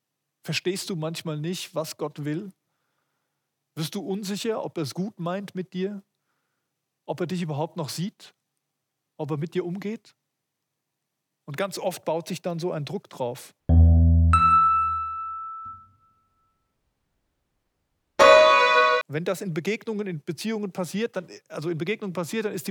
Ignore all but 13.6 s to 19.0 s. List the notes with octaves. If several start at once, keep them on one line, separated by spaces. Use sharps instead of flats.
E2
E6
B4 C#5 D#5 C#6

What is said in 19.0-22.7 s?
Wenn das in Begegnungen, in Beziehungen passiert, dann, also in Begegnungen passiert, dann ist die